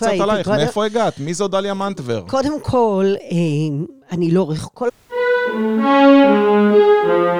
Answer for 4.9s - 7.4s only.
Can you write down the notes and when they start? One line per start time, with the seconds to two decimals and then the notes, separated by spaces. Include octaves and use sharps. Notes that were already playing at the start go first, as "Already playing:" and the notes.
5.14 B4
5.50 A3
5.81 C#4
6.29 G#3
6.74 G#4
7.07 F3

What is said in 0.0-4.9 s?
קצת? עלייך, קודם- מאיפה הגעת? מי זו דליה מנטבר? קודם כל, אה, אני לאורך כל